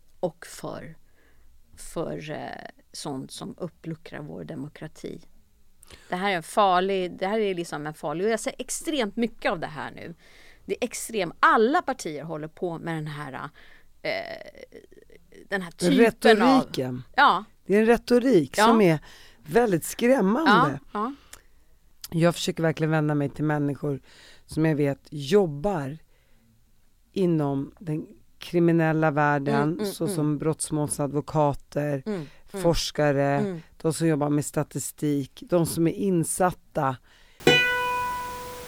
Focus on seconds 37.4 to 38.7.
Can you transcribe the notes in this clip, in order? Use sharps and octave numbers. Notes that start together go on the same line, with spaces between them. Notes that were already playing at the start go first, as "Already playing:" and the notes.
B4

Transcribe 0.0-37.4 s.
och för, för eh, sånt som uppluckrar vår demokrati. Det här är en farlig, det här är liksom en farlig, och jag ser extremt mycket av det här nu. Det är extremt, alla partier håller på med den här eh, den här typen Retoriken. av... Ja. Det är en retorik Ja. som är väldigt skrämmande. Ja, ja. Jag försöker verkligen vända mig till människor som jag vet jobbar inom den kriminella världen, Mm, mm, såsom brottsmålsadvokater, Mm, forskare, mm. de som jobbar med statistik, de som är insatta